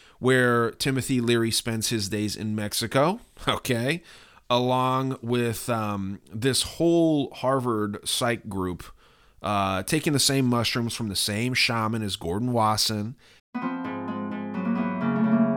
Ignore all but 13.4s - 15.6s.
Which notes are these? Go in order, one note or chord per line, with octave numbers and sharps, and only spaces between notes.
B3
F3 C4
G#2
G#3
G#2
F#3 B3
A#3
E2 B3
C#3 A#3
A3
C#3
A#3